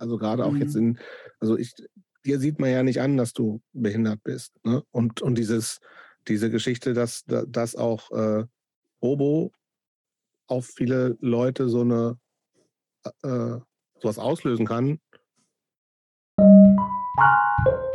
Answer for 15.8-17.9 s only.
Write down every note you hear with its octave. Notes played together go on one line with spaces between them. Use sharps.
G3 D#5
B5
G#5 A#5 C6 C#6 F6 F#6
C5